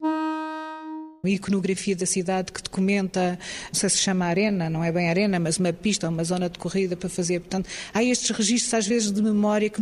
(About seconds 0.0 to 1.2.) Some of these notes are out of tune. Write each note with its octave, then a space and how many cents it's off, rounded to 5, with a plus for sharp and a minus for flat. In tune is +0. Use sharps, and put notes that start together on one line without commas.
D#4 +15